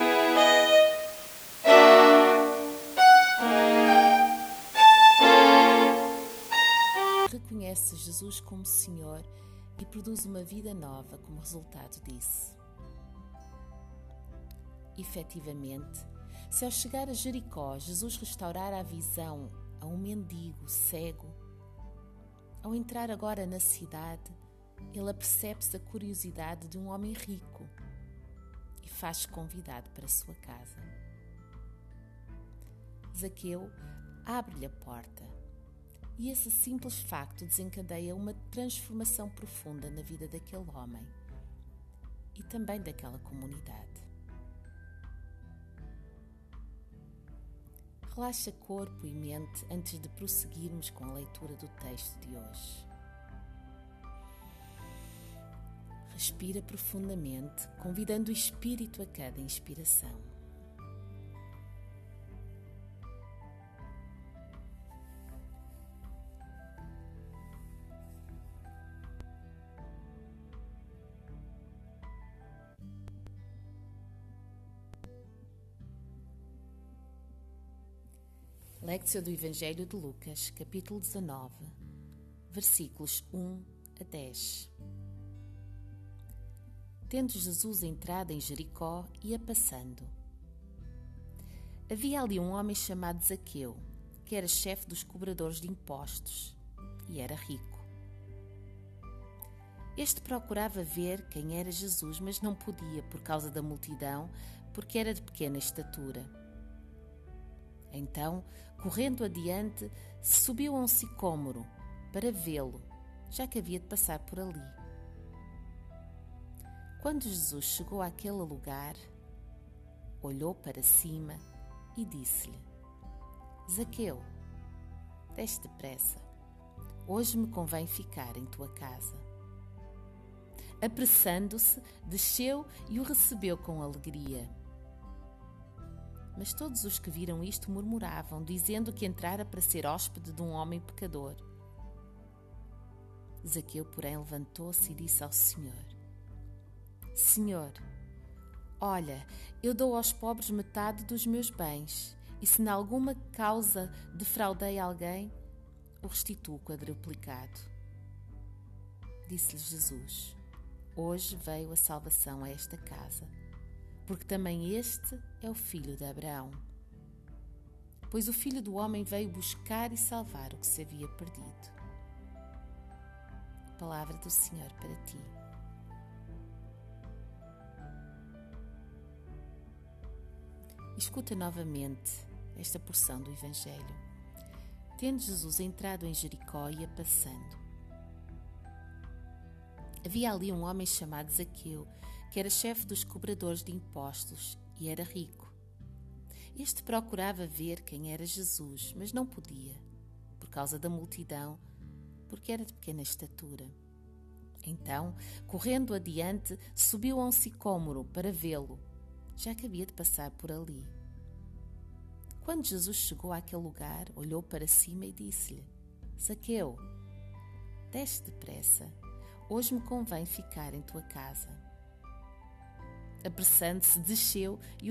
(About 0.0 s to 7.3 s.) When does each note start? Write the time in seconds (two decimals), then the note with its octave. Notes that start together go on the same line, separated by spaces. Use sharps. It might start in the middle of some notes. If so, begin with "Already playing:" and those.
Already playing: B3 E4 G#4
0.34 D#5
1.66 A#3 D4 F#4 E5
2.98 F#5
3.43 A#3 D#4 G#4
3.87 G5
4.76 A5
5.20 A#3 C#4 F4 A4
6.53 A#5
6.96 G4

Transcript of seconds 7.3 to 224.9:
reconhece Jesus como Senhor e produz uma vida nova como resultado disso. Efetivamente, se ao chegar a Jericó Jesus restaurar a visão a um mendigo cego. Ao entrar agora na cidade, ele apercebe-se da curiosidade de um homem rico e faz-se convidado para sua casa. Zaqueu abre-lhe a porta e esse simples facto desencadeia uma transformação profunda na vida daquele homem e também daquela comunidade. Relaxa corpo e mente antes de prosseguirmos com a leitura do texto de hoje. Respira profundamente, convidando o espírito a cada inspiração. Lectio do Evangelho de Lucas, capítulo 19, versículos 1 a 10. Tendo Jesus entrado em Jericó, ia passando. Havia ali um homem chamado Zaqueu, que era chefe dos cobradores de impostos e era rico. Este procurava ver quem era Jesus, mas não podia por causa da multidão, porque era de pequena estatura. Então, correndo adiante, subiu a um sicômoro para vê-lo, já que havia de passar por ali. Quando Jesus chegou àquele lugar, olhou para cima e disse-lhe: Zaqueu, desce depressa, hoje me convém ficar em tua casa. Apressando-se, desceu e o recebeu com alegria. Mas todos os que viram isto murmuravam, dizendo que entrara para ser hóspede de um homem pecador. Zaqueu, porém, levantou-se e disse ao Senhor: Senhor, olha, eu dou aos pobres metade dos meus bens, e se em alguma causa defraudei alguém, o restituo quadruplicado. Disse-lhe Jesus: Hoje veio a salvação a esta casa porque também este é o filho de Abraão. Pois o filho do homem veio buscar e salvar o que se havia perdido. Palavra do Senhor para ti. Escuta novamente esta porção do Evangelho. Tendo Jesus entrado em Jericó, ia passando. Havia ali um homem chamado Zaqueu, que era chefe dos cobradores de impostos e era rico. Este procurava ver quem era Jesus, mas não podia, por causa da multidão, porque era de pequena estatura. Então, correndo adiante, subiu a um sicômoro para vê-lo, já que havia de passar por ali. Quando Jesus chegou àquele lugar, olhou para cima e disse-lhe: Zaqueu, desce depressa Hoje me convém ficar em tua casa. Apressando-se, desceu e